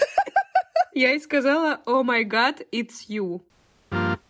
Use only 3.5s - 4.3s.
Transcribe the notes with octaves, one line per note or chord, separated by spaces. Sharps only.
G2 F3 A#3 F4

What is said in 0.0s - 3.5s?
Я ей сказала, о май гад, it's you.